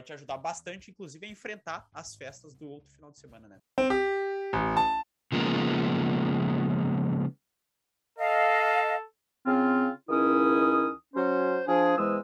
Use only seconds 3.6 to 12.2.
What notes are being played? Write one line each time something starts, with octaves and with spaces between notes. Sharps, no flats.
C4
G4
A1
A5
C#3 F3 G#3 A#3 B3
A4 D#5 F5
C#3 C4 F4
C#2 D#3 C#4 E4 D#6
F#3 C#4 C5
F3 D4 G#4
E2 E3 G#3 C5 D#6 E6